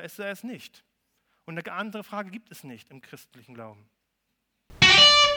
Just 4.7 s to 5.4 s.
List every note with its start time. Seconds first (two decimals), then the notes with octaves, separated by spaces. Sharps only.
4.82 F#4
4.90 G4
4.98 D5